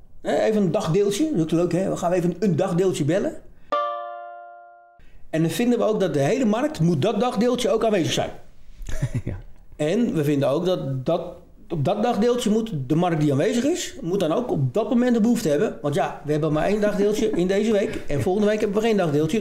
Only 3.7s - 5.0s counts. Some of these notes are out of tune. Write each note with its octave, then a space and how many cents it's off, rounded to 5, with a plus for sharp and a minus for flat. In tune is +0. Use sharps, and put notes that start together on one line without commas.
F4 +0 D5 -5